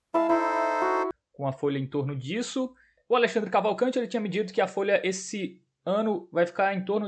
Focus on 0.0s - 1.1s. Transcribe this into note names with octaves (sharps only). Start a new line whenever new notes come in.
G#3 E4 F5 A5 E6
D#4 E4 A4 C5
F#4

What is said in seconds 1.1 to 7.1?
com a folha em torno disso. O Alexandre Cavalcante ele tinha medido que a folha esse ano vai ficar em torno